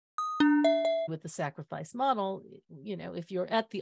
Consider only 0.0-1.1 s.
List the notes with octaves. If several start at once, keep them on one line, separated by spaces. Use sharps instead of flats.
D#6
D4
E5
E5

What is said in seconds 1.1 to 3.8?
with the sacrifice model, you know, if you're at the